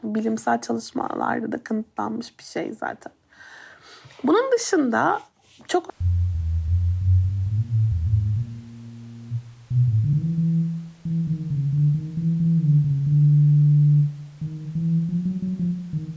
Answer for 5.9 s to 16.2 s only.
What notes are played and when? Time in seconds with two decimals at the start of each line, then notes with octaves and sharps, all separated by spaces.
6.00 F2
6.34 E2
6.68 F2
7.01 F#2
7.24 G2
7.46 G#2
7.57 A#2
7.69 A2
7.91 E2
8.07 A2
8.14 G#2
8.36 A#2
9.71 B2
9.87 A2
10.04 D3
10.13 D#3
10.21 E3
10.38 E3
11.05 E3
11.27 D#3
11.50 C#3
11.73 D3
11.94 D#3
12.17 E3
12.40 E3
12.57 D#3
12.63 D3
12.84 C#3
13.06 D3
14.41 D#3
14.75 E3
15.09 F3
15.25 F#3
15.42 F#3
15.59 F3
15.93 D#3